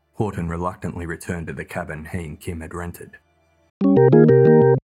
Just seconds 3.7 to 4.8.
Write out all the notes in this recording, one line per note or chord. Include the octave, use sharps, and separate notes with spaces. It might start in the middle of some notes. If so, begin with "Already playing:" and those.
G3 C#4
C3 G4 A#4
D#3 A#3 F4 G#4
C3 G4 A#4
D#3 A#3
C3